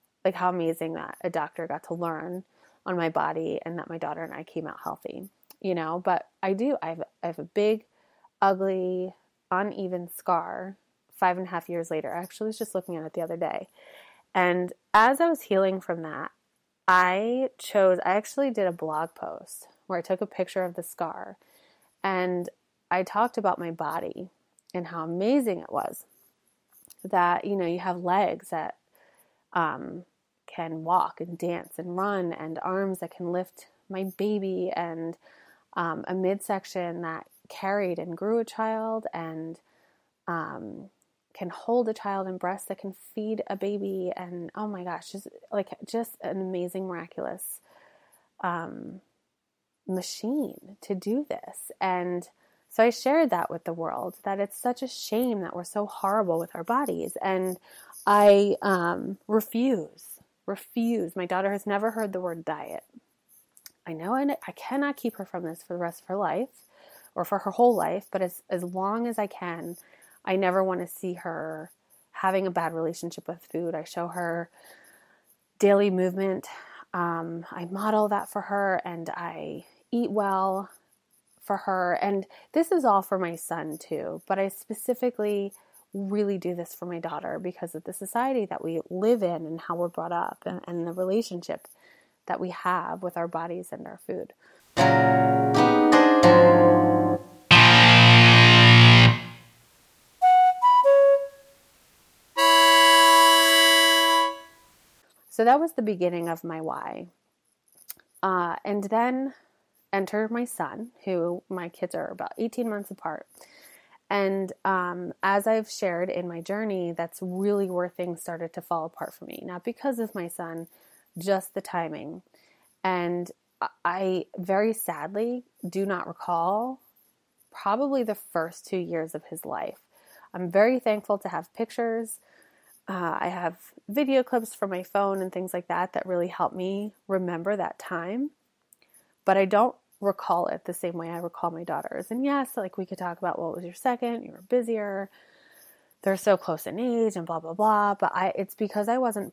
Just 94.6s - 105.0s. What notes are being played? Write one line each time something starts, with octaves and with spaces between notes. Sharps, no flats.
A#2 C#3 F#3 A#4
B3 D#4 G4
D4 G#4 C5 D5 D#5
G#2 F3 F#3 C4
A#2 F3
F#5
B5
C#5
E4 C#5 B5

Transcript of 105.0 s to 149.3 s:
So that was the beginning of my why. Uh, and then enter my son, who my kids are about 18 months apart. And um, as I've shared in my journey, that's really where things started to fall apart for me. Not because of my son, just the timing. And I very sadly do not recall probably the first two years of his life. I'm very thankful to have pictures. Uh, I have video clips from my phone and things like that that really help me remember that time. But I don't recall it the same way I recall my daughters. And yes, like we could talk about what was your second, you were busier, they're so close in age and blah blah blah, but I it's because I wasn't